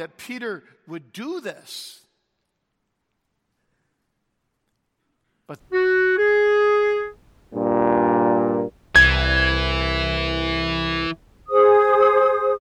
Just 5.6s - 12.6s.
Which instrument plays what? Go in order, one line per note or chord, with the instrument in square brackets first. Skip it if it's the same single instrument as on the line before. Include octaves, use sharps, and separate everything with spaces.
[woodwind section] F#4
G#4
[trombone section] G2 A#2
[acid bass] C2 [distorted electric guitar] E3 [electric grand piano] G#6
[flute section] G#4 C5 D#6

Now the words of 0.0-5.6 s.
that Peter would do this. But